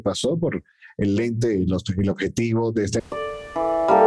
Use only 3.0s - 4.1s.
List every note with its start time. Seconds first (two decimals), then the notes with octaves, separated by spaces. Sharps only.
3.12 D5
3.56 E3
3.88 G3 A#3 A4